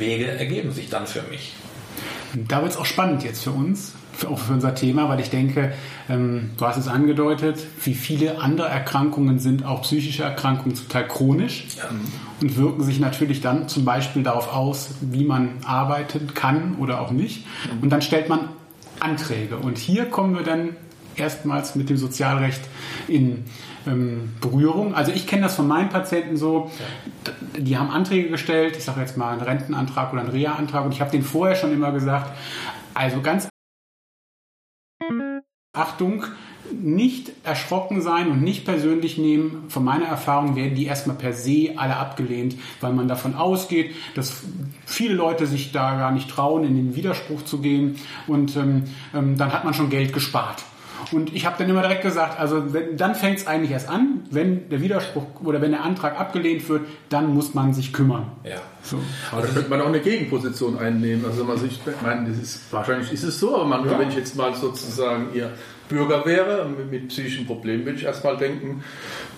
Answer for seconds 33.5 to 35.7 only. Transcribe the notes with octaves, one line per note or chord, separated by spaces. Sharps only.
E4
A#3
C#4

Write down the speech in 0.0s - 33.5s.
Wege ergeben sich dann für mich? Da wird es auch spannend jetzt für uns, auch für unser Thema, weil ich denke, ähm, du hast es angedeutet, wie viele andere Erkrankungen sind auch psychische Erkrankungen zum Teil chronisch ja. und wirken sich natürlich dann zum Beispiel darauf aus, wie man arbeiten kann oder auch nicht. Mhm. Und dann stellt man Anträge. Und hier kommen wir dann erstmals mit dem Sozialrecht in ähm, Berührung. Also ich kenne das von meinen Patienten so, die haben Anträge gestellt, ich sage jetzt mal einen Rentenantrag oder einen Reha-Antrag und ich habe denen vorher schon immer gesagt, also ganz